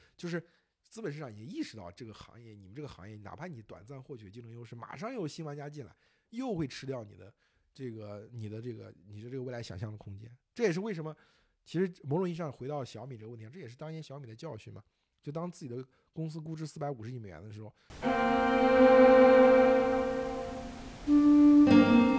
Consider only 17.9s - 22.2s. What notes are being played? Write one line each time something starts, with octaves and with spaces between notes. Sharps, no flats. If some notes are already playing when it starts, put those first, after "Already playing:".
A#3 C4
D4
A#3 C4